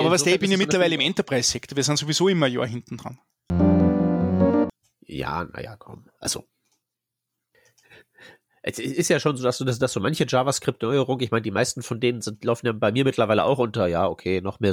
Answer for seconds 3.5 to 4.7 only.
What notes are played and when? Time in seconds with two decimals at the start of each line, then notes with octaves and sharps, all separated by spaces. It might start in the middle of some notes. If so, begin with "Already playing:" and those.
Already playing: F2
3.59 G3 D4
3.80 B3
4.00 F3
4.21 F#2
4.40 A#3 C#4
4.54 D4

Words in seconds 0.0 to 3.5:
Aber was der, ich bin ja mittlerweile im Enterprise-Sektor. Wir sind sowieso immer ein Jahr hinten dran.